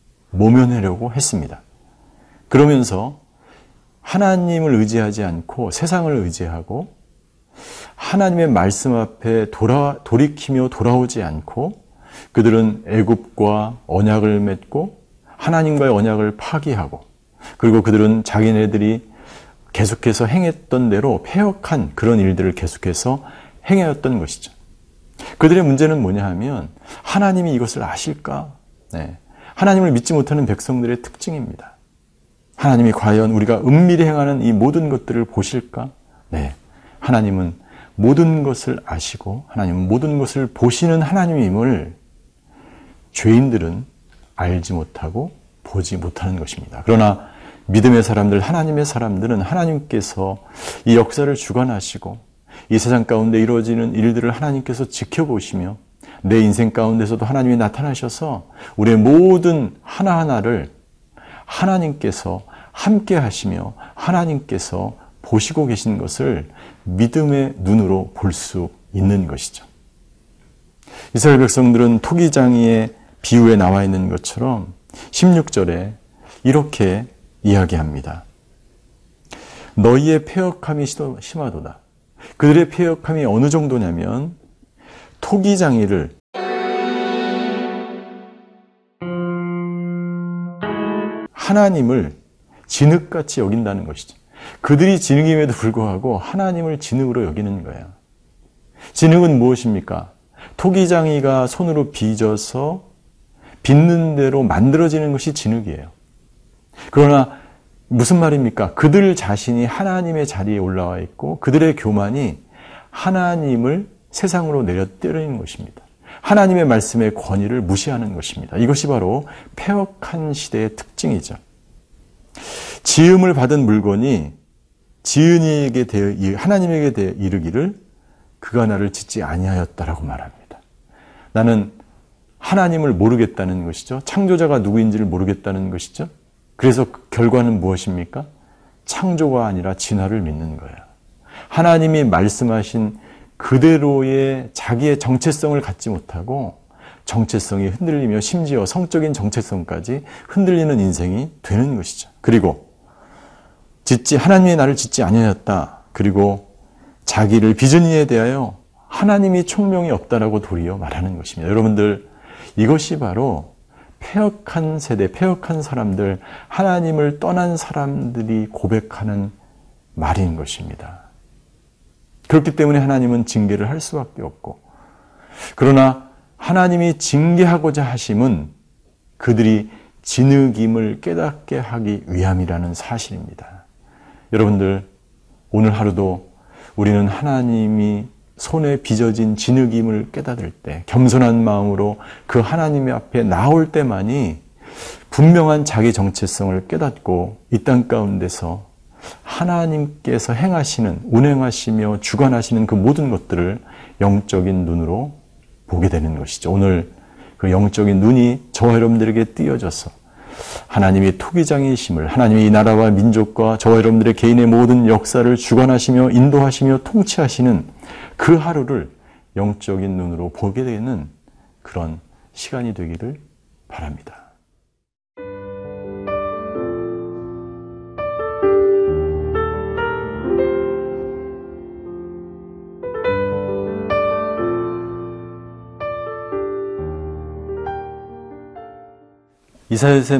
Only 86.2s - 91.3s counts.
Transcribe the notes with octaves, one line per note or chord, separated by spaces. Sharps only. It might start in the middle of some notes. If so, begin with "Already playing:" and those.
G3 A3 B3 F#4
F3
G#3 A3 E4 F#4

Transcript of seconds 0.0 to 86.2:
모면하려고 했습니다. 그러면서 하나님을 의지하지 않고 세상을 의지하고 하나님의 말씀 앞에 돌아 돌이키며 돌아오지 않고 그들은 애굽과 언약을 맺고 하나님과의 언약을 파기하고 그리고 그들은 자기네들이 계속해서 행했던 대로 폐역한 그런 일들을 계속해서 행해왔던 것이죠. 그들의 문제는 뭐냐 하면 하나님이 이것을 아실까? 네. 하나님을 믿지 못하는 백성들의 특징입니다. 하나님이 과연 우리가 은밀히 행하는 이 모든 것들을 보실까? 네. 하나님은 모든 것을 아시고 하나님은 모든 것을 보시는 하나님임을 죄인들은 알지 못하고 보지 못하는 것입니다. 그러나 믿음의 사람들, 하나님의 사람들은 하나님께서 이 역사를 주관하시고 이 세상 가운데 이루어지는 일들을 하나님께서 지켜보시며 내 인생 가운데서도 하나님이 나타나셔서 우리의 모든 하나하나를 하나님께서 함께 하시며 하나님께서 보시고 계신 것을 믿음의 눈으로 볼수 있는 것이죠. 이스라엘 백성들은 토기장이의 비유에 나와 있는 것처럼 16절에 이렇게 이야기합니다. 너희의 폐역함이 심하도다. 그들의 폐역함이 어느 정도냐면 토기장이를